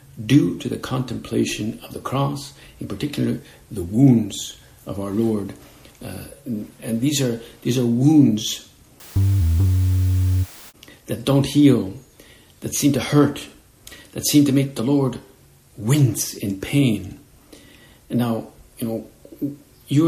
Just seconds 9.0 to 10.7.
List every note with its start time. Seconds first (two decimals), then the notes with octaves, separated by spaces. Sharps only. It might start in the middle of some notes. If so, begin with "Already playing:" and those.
9.16 G2
9.41 E2
9.60 G2
9.65 F#2